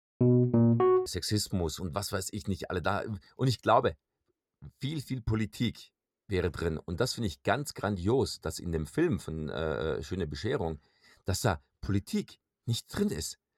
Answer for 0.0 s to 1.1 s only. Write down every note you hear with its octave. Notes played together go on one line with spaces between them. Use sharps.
B2
A#2
F#4